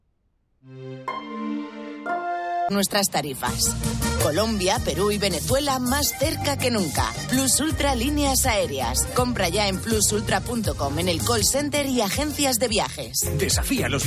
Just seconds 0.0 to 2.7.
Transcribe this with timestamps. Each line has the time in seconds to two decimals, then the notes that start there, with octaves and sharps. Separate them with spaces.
0.60 C3 C5
1.08 A3 D4 A#4 C6
2.06 F4 C5 F5 A5